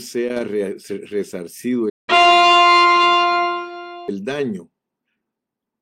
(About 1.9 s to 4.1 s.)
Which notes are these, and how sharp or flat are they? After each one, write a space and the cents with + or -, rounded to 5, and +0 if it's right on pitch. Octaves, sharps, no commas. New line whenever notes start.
F4 +0 F5 +0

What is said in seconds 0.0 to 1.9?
sea resarcido